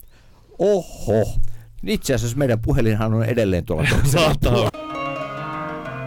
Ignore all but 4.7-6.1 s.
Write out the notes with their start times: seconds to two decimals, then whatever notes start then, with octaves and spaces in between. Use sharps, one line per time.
4.74 D#4 D#5
4.90 C#3
4.95 C#5
5.05 C#3
5.16 D#5
5.21 G#3
5.37 D#3
5.53 F2
5.69 A#3
5.85 C3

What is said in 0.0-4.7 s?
Oho, itse asiassa meidän puhelinhan on edelleen tuolla